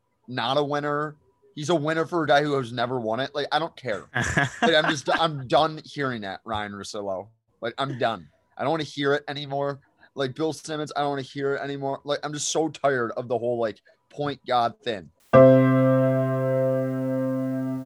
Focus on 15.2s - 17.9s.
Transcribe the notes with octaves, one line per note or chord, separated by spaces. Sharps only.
C3 C5 E5 D6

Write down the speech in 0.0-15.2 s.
not a winner. He's a winner for a guy who has never won it. Like, I don't care. Like, I'm just, I'm done hearing that, Ryan Russillo. Like, I'm done. I don't want to hear it anymore. Like Bill Simmons, I don't want to hear it anymore. Like, I'm just so tired of the whole like point God thing.